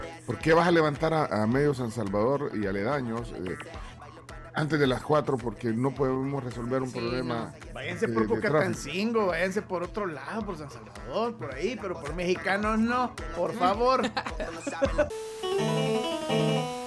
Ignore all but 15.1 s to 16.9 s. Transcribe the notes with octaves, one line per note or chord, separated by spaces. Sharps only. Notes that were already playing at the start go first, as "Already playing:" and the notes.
Already playing: A4
F#4
G4
D#3 A3 A4
B4
C4
A3
B3
E4
D#4
D#4
D#3 A3 C4
D#4
C4
B3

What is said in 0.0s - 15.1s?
¿por qué vas a levantar a, a medio San Salvador y aledaños eh, antes de las 4? Porque no podemos resolver un problema. Váyanse de- por de tráfico. Pucatancingo, váyanse por otro lado, por San Salvador, por ahí, pero por mexicanos no, por favor.